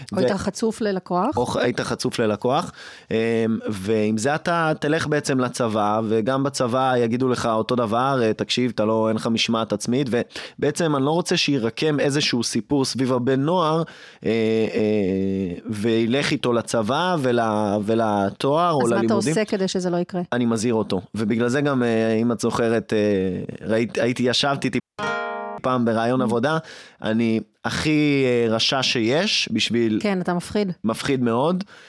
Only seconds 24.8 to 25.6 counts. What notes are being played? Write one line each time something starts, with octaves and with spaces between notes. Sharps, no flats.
G#3 A#3 A#4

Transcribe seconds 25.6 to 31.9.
פעם בראיון עבודה, אני הכי אה, רשע שיש בשביל... כן, אתה מפחיד. מפחיד מאוד.